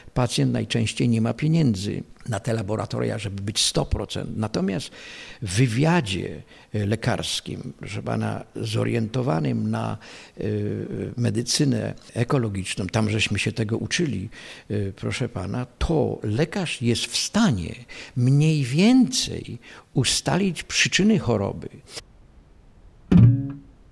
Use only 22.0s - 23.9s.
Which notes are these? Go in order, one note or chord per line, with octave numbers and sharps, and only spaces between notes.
F3
A#2
C#3